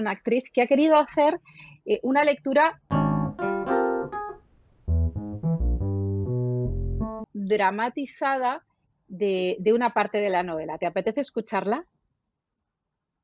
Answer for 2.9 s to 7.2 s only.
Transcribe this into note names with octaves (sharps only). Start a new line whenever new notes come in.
G#1 C#4 D4
G3 F4
C4 F4 G4 A4 A#4
G#4
E2
G#2
E3
A#1
G2
B2
F1
A3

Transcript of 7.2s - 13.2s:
dramatizada de, una parte de la novela. ¿Te apetece escucharla?